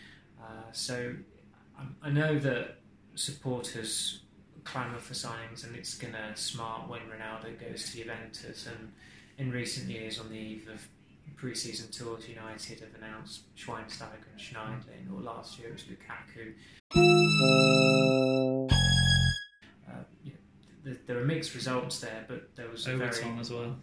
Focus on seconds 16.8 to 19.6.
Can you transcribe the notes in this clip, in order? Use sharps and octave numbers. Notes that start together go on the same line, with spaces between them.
D#3 G#3 F4 E6
C3
F1 G#6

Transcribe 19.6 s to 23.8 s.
Uh, you know, there are mixed results there, but there was a Obertan very, as well.